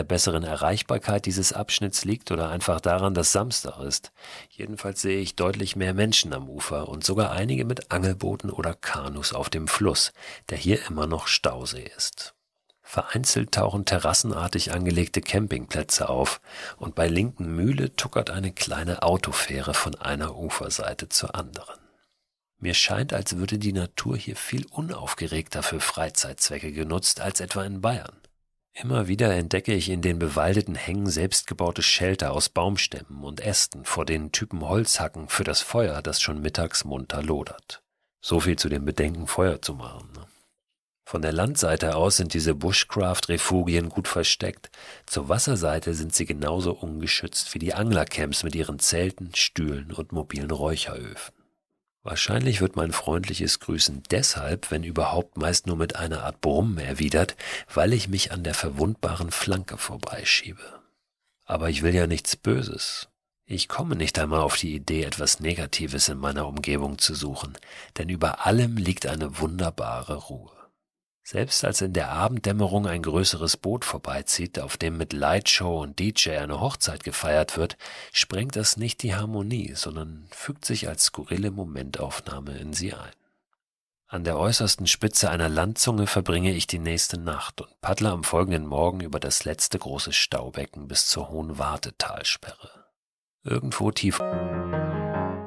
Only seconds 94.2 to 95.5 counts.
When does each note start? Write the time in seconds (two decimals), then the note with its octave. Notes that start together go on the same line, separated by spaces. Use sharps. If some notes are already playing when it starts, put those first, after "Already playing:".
Already playing: F#3 D#5
94.32 F2
94.53 F2
94.73 D#3
94.93 G#3
95.14 F#2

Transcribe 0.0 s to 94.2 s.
besseren Erreichbarkeit dieses Abschnitts liegt oder einfach daran, dass Samstag ist. Jedenfalls sehe ich deutlich mehr Menschen am Ufer und sogar einige mit Angelbooten oder Kanus auf dem Fluss, der hier immer noch Stausee ist. Vereinzelt tauchen terrassenartig angelegte Campingplätze auf und bei linken Mühle tuckert eine kleine Autofähre von einer Uferseite zur anderen. Mir scheint, als würde die Natur hier viel unaufgeregter für Freizeitzwecke genutzt als etwa in Bayern. Immer wieder entdecke ich in den bewaldeten Hängen selbstgebaute Shelter aus Baumstämmen und Ästen, vor denen Typen Holz hacken für das Feuer, das schon mittags munter lodert. So viel zu dem Bedenken, Feuer zu machen. Ne? Von der Landseite aus sind diese Bushcraft-Refugien gut versteckt. Zur Wasserseite sind sie genauso ungeschützt wie die Anglercamps mit ihren Zelten, Stühlen und mobilen Räucheröfen. Wahrscheinlich wird mein freundliches Grüßen deshalb, wenn überhaupt meist nur mit einer Art Brummen erwidert, weil ich mich an der verwundbaren Flanke vorbeischiebe. Aber ich will ja nichts Böses. Ich komme nicht einmal auf die Idee, etwas Negatives in meiner Umgebung zu suchen, denn über allem liegt eine wunderbare Ruhe. Selbst als in der Abenddämmerung ein größeres Boot vorbeizieht, auf dem mit Lightshow und DJ eine Hochzeit gefeiert wird, sprengt das nicht die Harmonie, sondern fügt sich als skurrile Momentaufnahme in sie ein. An der äußersten Spitze einer Landzunge verbringe ich die nächste Nacht und paddle am folgenden Morgen über das letzte große Staubecken bis zur hohen Wartetalsperre. Irgendwo tief